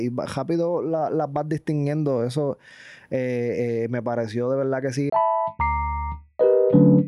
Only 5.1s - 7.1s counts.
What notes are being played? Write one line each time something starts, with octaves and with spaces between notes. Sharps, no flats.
E5 A5 B5
D2 A#5 D6 C7
G4 A#4 B4 D#5
D3 F#3 A3 C#4 D4 B4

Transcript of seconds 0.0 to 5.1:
Y rápido las vas distinguiendo. Eso eh, eh, me pareció de verdad que sí.